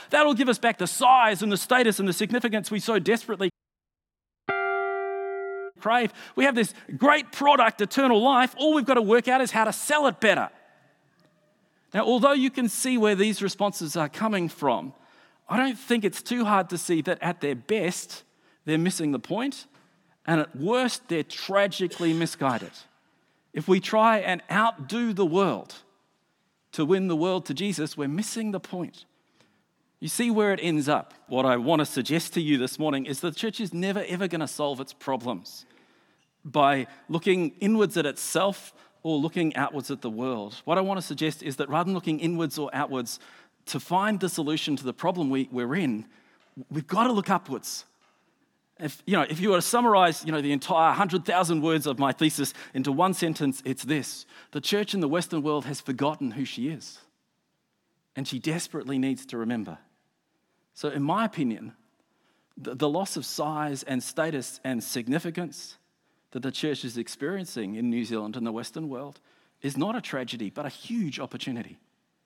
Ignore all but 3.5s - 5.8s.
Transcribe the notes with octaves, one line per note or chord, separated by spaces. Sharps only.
G4 F5